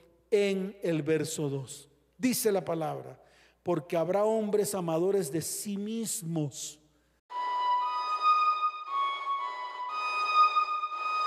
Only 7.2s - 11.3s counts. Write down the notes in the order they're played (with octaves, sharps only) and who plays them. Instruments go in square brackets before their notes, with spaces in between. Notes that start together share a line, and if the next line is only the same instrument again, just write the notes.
[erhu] B5
D#6
C#6
B5
D#6
D#6